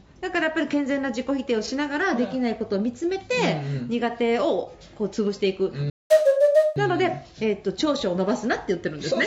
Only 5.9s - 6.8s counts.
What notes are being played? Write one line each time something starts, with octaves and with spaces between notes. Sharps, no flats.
D#5
C#5
D5
D#5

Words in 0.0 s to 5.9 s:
だからやっぱり健全な自己否定をしながらできないことを見つめてうんうん。苦手をこう潰していく。ん。